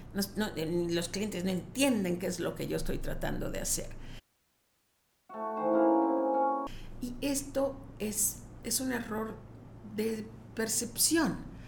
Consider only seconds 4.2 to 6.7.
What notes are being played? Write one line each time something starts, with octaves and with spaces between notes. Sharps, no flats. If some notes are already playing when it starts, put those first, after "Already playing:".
A3 F#4
D#3 E3 C5
C#3 A#3 E4 A#4
C4
G#5
C#4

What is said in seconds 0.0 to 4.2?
los clientes no entienden qué es lo que yo estoy tratando de hacer.